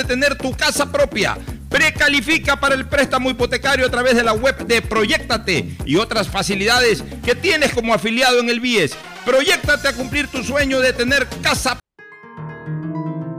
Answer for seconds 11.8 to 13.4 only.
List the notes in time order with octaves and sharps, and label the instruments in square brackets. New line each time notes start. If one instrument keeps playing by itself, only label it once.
[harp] G#4
C6
A#3
D#1
G#4
D#3
E3
B5
C4
C3